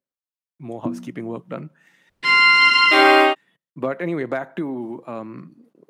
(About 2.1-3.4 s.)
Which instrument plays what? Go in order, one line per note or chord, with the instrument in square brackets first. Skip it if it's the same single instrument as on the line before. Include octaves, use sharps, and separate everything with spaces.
[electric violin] C6 F6
[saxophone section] C#4 D#4 G4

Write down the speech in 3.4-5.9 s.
But anyway, back to um,